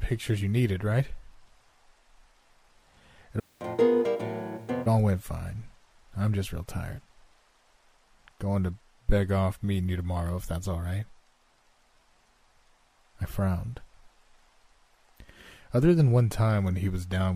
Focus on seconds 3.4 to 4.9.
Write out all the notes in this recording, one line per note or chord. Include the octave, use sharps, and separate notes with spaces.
F2 A2
B3 F4 G#4 A#4
G3 E4 A#4 F5
A2 E3 F#3
F2 C3 B3 C4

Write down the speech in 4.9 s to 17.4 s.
all went fine. I'm just real tired. Going to beg off meeting you tomorrow if that's all right. I frowned. Other than one time when he was down